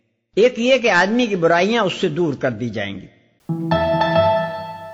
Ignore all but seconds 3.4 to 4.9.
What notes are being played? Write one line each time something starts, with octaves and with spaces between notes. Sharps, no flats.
E3
E2 E5 A5
E3
E5 A5
G2 E5 A5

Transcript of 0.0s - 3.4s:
ایک یہ کہ آدمی کی برائیاں اس سے دور کر دی جائیں گی۔